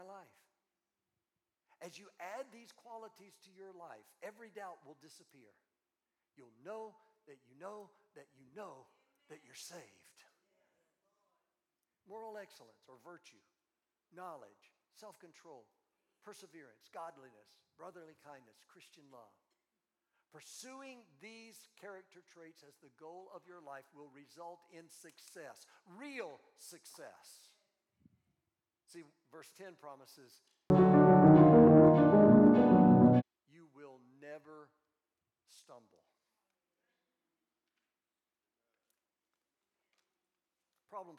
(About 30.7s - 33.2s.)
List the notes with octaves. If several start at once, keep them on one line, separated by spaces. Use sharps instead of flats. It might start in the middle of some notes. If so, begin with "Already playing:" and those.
Already playing: D3 F#3
F#4
D4
F#3
D#3
F4
A#3
D#3
F4
D4
G#3
A#2
D4
B3
F#3
B2
B2